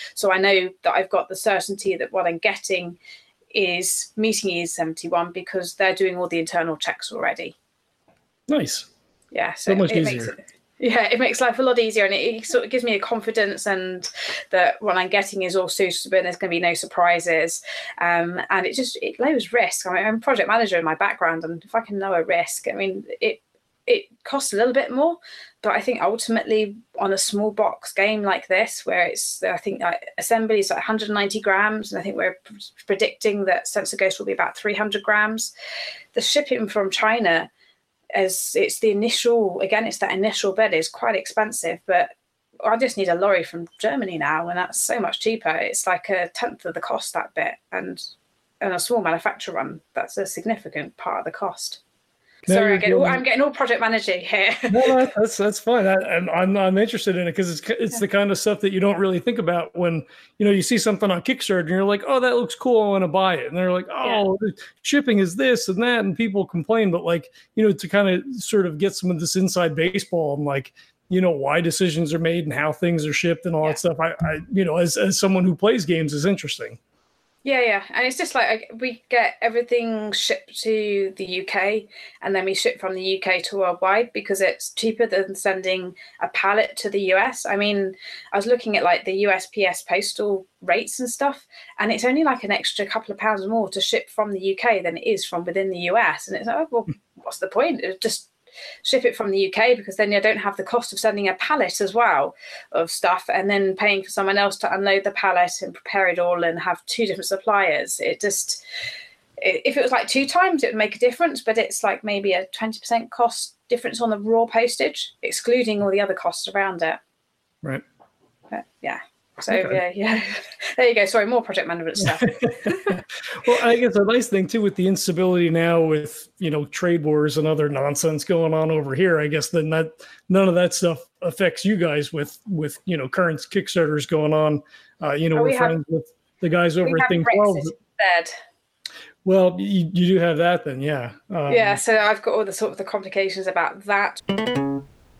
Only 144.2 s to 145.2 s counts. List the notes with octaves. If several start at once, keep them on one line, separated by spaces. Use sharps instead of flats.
G3
A3
B3
C#3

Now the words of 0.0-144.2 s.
So I know that I've got the certainty that what I'm getting is meeting EN71 because they're doing all the internal checks already. Nice. Yeah, so, so much easier. It, yeah it makes life a lot easier and it, it, sort of gives me a confidence and that what i'm getting is all suitable and there's going to be no surprises. Um, and it just it lowers risk. I mean, i'm a project manager in my background and if i can lower risk i mean it it costs a little bit more but i think ultimately on a small box game like this where it's i think uh, assembly is like 190 grams and i think we're predicting that sensor ghost will be about 300 grams the shipping from china as it's the initial again it's that initial bed is quite expensive but I just need a lorry from Germany now and that's so much cheaper. It's like a tenth of the cost that bit and and a small manufacturer run that's a significant part of the cost Sorry, I get all, I'm getting all project managing here. no, no, that's that's fine. I, am I'm, I'm interested in it because it's it's the kind of stuff that you don't really think about when you know you see something on Kickstarter and you're like, oh, that looks cool, I want to buy it, and they're like, oh, yeah. shipping is this and that, and people complain, but like you know to kind of sort of get some of this inside baseball and like you know why decisions are made and how things are shipped and all yeah. that stuff. I, I you know as as someone who plays games is interesting. Yeah, yeah, and it's just like we get everything shipped to the UK, and then we ship from the UK to worldwide because it's cheaper than sending a pallet to the US. I mean, I was looking at like the USPS postal rates and stuff, and it's only like an extra couple of pounds more to ship from the UK than it is from within the US. And it's like, oh, well, hmm. what's the point? It just ship it from the UK because then you don't have the cost of sending a pallet as well of stuff and then paying for someone else to unload the pallet and prepare it all and have two different suppliers. It just, if it was like two times, it would make a difference, but it's like maybe a 20% cost difference on the raw postage, excluding all the other costs around it. Right. But, yeah. So okay. yeah, yeah. There you go. Sorry, more project management stuff. well, I guess a nice thing too with the instability now with you know trade wars and other nonsense going on over here. I guess then that none of that stuff affects you guys with with you know current Kickstarters going on. Uh, you know, oh, we're we friends have, with the guys over at Thing Twelve. Instead. Well, you, you do have that then, yeah. Um, yeah, so I've got all the sort of the complications about that.